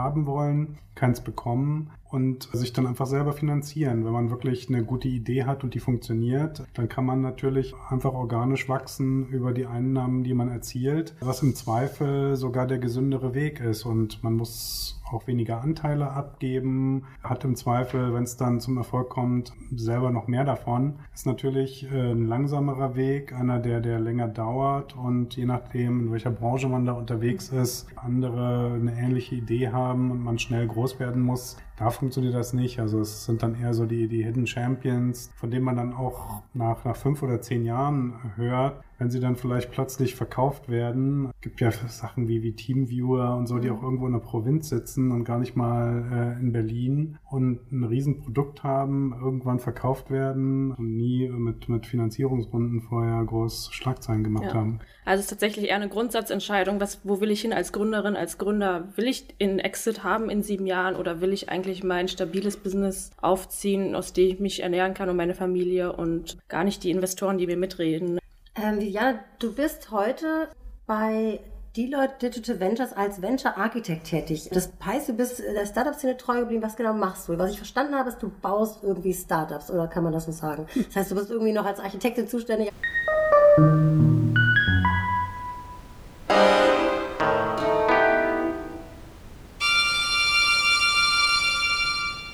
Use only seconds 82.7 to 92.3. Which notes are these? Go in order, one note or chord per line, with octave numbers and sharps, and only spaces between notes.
A#6
D#5
D5
D#3
A#2
F#6
G#6
F#2
B5
G3 G#3 B3 D4 E4 G#4 C5 D#5
A2 D#3
A3 D#4
B3 E4 G4
D6 F6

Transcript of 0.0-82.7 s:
haben wollen, keins bekommen und sich dann einfach selber finanzieren. Wenn man wirklich eine gute Idee hat und die funktioniert, dann kann man natürlich einfach organisch wachsen über die Einnahmen, die man erzielt, was im Zweifel sogar der gesündere Weg ist. Und man muss auch weniger Anteile abgeben, hat im Zweifel, wenn es dann zum Erfolg kommt, selber noch mehr davon. Ist natürlich äh, ein langsamerer Weg, einer, der, der länger dauert und je nachdem, in welcher Branche man da unterwegs ist, andere eine ähnliche Idee haben und man schnell groß werden muss, da funktioniert das nicht. Also es sind dann eher so die, die Hidden Champions, von denen man dann auch nach, nach fünf oder zehn Jahren hört, wenn sie dann vielleicht plötzlich verkauft werden. Es gibt ja Sachen wie, wie Teamviewer und so, die auch irgendwo in der Provinz sitzen und gar nicht mal äh, in Berlin und ein Riesenprodukt haben, irgendwann verkauft werden und nie mit, mit Finanzierungsrunden vorher groß Schlagzeilen gemacht ja. haben. Also es ist tatsächlich eher eine Grundsatzentscheidung, was, wo will ich hin als Gründerin, als Gründer? Will ich in Exit haben in sieben Jahren oder will ich eigentlich mein stabiles Business aufziehen, aus dem ich mich ernähren kann und meine Familie und gar nicht die Investoren, die mir mitreden? Ähm, Viviane, du bist heute bei Deloitte Digital Ventures als Venture Architect tätig. Das heißt, du bist der Startup-Szene treu geblieben. Was genau machst du? Was ich verstanden habe, ist, du baust irgendwie Startups, oder kann man das so sagen? Das heißt, du bist irgendwie noch als Architektin zuständig,